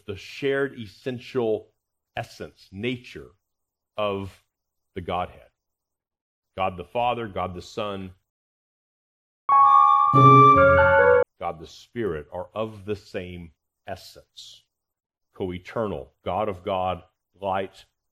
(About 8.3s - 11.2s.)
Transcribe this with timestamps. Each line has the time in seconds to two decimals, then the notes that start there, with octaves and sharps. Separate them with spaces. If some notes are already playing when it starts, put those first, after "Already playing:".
9.49 G#5 C#6
9.63 D6
10.13 C3 C#4 G#4 D6
10.56 F2 C#5 F6
10.77 A5 F6 F#6
10.99 B4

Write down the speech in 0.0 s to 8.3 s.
the shared essential essence, nature of the Godhead. God the Father, God the Son,